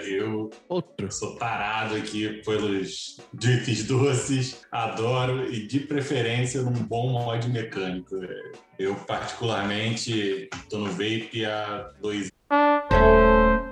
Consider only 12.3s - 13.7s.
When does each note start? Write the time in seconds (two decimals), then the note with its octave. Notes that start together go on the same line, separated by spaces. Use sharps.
12.51 D4
12.91 D#1 A#2 A3 C#4 A4 C5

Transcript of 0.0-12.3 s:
Eu Outro. sou tarado aqui pelos Juices doces, adoro e de preferência num bom mod mecânico. Eu particularmente tô no vape há dois